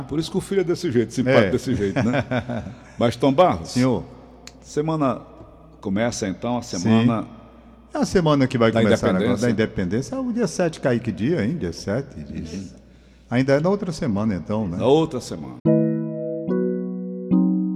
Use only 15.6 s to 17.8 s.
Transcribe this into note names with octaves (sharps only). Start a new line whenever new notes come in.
D#3 A3 E4 B4 D#5
F#3 B3 F#4 B4
F#3 C4 D#4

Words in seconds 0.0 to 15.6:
Por isso que o filho é desse jeito, simpático É. desse jeito, né? Mas, Tom Barros, Senhor, semana começa então a semana. é a semana que vai Da começar agora da independência. É o dia 7 cai que dia, hein? Dia 7. diz. Ainda é na outra semana, então, né? Na outra semana.